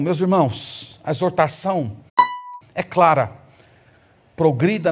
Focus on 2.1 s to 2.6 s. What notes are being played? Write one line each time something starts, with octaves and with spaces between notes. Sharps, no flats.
B5